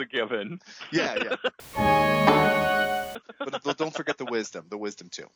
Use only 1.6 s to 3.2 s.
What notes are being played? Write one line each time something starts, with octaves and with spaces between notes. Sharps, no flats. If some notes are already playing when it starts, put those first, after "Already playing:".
D#2 G#3 C#5 D#5 G#5
D4 F#4 A4 F#5